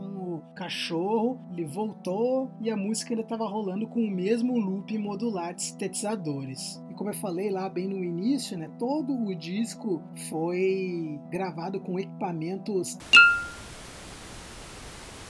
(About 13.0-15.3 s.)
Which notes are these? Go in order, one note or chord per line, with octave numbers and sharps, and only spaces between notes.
F6 E7 F7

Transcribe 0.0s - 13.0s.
o cachorro, ele voltou e a música ainda estava rolando com o mesmo loop modular de sintetizadores. E como eu falei lá bem no início, né, todo o disco foi gravado com equipamentos